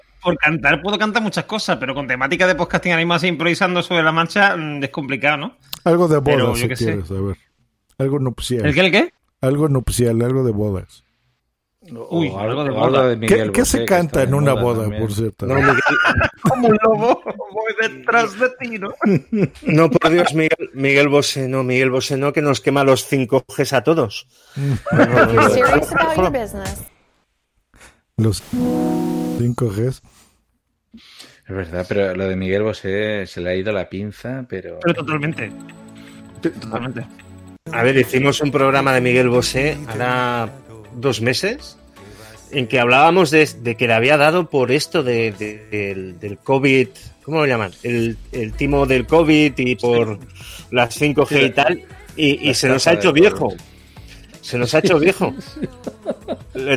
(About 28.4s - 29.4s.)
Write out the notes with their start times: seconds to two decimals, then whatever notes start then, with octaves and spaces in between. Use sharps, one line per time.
28.53 B3
28.59 F3
28.65 D#4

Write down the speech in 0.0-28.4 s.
por cantar puedo cantar muchas cosas, pero con temática de podcasting ahora mismo así improvisando sobre la marcha mm, es complicado, ¿no? Algo de Pero bodas, yo si sé. quieres, a ver. Algo nupcial. ¿El qué, el qué? Algo nupcial, algo de bodas. Uy, O algo de boda. de Miguel ¿Qué, qué se canta en una boda, también. por cierto? No, Miguel- Como un lobo, voy detrás de ti, ¿no? no, por Dios, Miguel, Miguel Bosé, no, Miguel Bosé, no, que nos quema los 5Gs a todos. Los